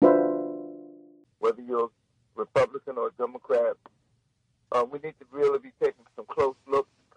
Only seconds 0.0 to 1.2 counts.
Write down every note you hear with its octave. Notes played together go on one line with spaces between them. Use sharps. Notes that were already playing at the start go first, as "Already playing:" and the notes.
D4 F4 F#4 B4 C5 E5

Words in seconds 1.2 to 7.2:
whether you're Republican or Democrat. Uh, we need to really be taking some close looks